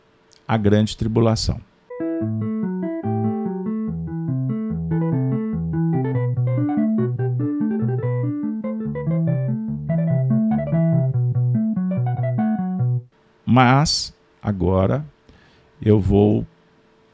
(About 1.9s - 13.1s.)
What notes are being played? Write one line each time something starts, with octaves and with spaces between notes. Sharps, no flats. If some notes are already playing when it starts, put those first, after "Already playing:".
Already playing: B4
E4
A2
A3
F#3
E4
A2 G4
A3
F#3
A3
E2
E3
C3
A3
E2
E3 A4
B4
C3 A4
A3
E2
E3
C3 G4
A4
B2 B4
B2
C5
D4
F#5
A3 E5
B2 F#4
B2 G4
D4 A4
A3
G4
B2 A4
G4
A4
B2 B4
D4
A3
A3 C5
A4
D2
B4
E3 C5
C3 D5
A3
D2
E3 E5
D5
C3 E5
A3
D2 F#5
E5
D5
E3 E5
C3
B2
B2
A3
F#3
D5
B2
F#5
B2 F#5
E5
A3 F#5
F#3
B2